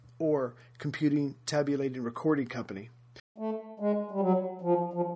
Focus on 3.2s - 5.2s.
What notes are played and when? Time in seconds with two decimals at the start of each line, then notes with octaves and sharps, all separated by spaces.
3.38 A3
3.80 G#3
4.11 G3
4.20 F#3
4.62 F3
4.93 F3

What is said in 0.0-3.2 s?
or Computing Tabulating Recording Company,